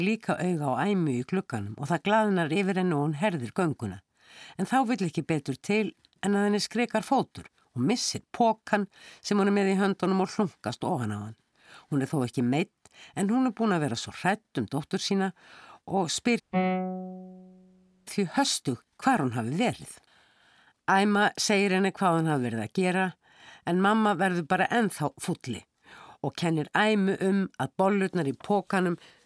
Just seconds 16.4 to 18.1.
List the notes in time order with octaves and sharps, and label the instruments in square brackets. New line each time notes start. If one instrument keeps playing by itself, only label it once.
[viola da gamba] F#3